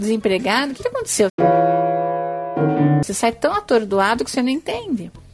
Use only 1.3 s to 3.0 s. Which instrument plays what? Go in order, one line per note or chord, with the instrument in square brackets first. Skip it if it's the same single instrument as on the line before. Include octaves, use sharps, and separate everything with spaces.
[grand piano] E3 [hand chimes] F4 G#4 C#5 F5
[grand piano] D#3 [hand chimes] C4 E4 A4 C#5 F#5
[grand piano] D3